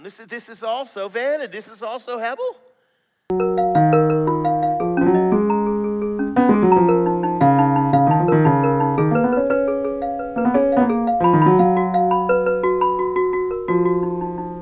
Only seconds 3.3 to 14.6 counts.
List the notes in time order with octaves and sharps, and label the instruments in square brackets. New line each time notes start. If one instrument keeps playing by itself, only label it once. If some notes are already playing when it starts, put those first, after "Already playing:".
Already playing: [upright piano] F#3
[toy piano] A#4
F5
[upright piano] D#3 [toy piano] F5
[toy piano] A#4
A#4
F4
F5
F5
[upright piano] F3 [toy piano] G#4
[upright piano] F3 [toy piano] C#4
[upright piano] F#3
[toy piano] D#5
[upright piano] G#3 [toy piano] G#4
[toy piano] A#5
G#4
G#4
G#4
C#4
[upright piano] B3 [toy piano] C#4
[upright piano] G#3 [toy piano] G#4
[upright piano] F#3
[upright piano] F3 [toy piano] A#5
[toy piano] A#4
D#4
D#4
[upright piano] C#3 [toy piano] F5
[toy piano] D#4
D#4
[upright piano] C#3 [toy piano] F5
[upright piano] D#3 [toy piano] D#4
[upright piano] F3
[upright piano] D#3 [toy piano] A#4
[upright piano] C#3 [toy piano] D#4
[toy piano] A#4
D#4
[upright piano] D#3 [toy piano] G#4
[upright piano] A#3 [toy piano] B4
[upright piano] B3
[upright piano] C#4 [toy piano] B4
[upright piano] C#4 [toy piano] B4
[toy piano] G#4
G#4
F5
B4
[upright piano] A#3 [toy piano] B4
[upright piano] B3
[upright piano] C#4 [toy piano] G#4
[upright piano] B3 [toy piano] F5
[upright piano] A#3
[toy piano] G#4
F5
[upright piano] F3 [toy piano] B5
[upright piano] D#3
[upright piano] F#3 [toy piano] B5
[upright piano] F#3 [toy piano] F5
[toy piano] F#4
F5
B5
B4
B4
F#4
B5
F#4
F#4
F#4
A#4
[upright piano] F3 [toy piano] F#4
[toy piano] F#4
D#4
D#4
D#4